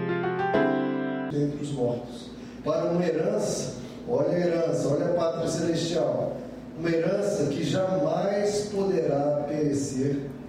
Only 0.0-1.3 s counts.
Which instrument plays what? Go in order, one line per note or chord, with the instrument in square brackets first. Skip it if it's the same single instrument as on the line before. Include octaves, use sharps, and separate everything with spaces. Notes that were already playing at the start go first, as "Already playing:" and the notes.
Already playing: [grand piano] C3 F3 G#3
F4
F#4
G4
D3 G3 C4 E4 G#4